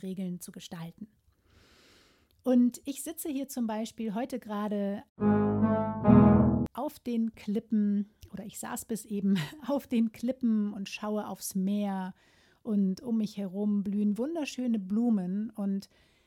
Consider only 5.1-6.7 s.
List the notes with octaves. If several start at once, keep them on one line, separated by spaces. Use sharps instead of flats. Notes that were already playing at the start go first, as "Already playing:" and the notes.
G#1 G#2 G#3
A3
F#1 E2 B2 G#3